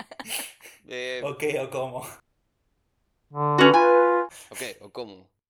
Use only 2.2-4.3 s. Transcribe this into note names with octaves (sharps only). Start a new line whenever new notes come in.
D3
C#4 F#4 B4
F4 G#5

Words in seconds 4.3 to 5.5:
ok, o cómo.